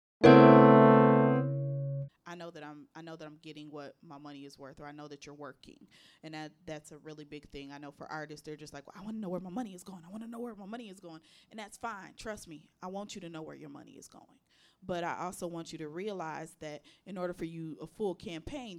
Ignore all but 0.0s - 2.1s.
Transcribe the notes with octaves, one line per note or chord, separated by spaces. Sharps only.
C#3 A3 B3 C4 E4 A#4 C#5 E5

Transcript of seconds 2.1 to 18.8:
I know that I'm I know that I'm getting what my money is worth, or I know that you're working, and that that's a really big thing. I know for artists, they're just like, well, I want to know where my money is going. I want to know where my money is going, and that's fine. Trust me, I want you to know where your money is going, but I also want you to realize that in order for you, a full campaign